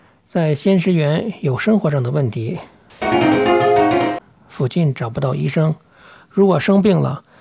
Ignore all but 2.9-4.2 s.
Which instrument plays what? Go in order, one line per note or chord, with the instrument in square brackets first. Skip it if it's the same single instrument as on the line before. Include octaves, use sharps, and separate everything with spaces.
[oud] D#4 F#4
C#4 F4
C4 D#4
G#3 C4
F4 G#4
F4 G#4
D#4 F#4
C#4 F4
C4 D#4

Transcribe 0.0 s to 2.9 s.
在仙石园有生活上的问题，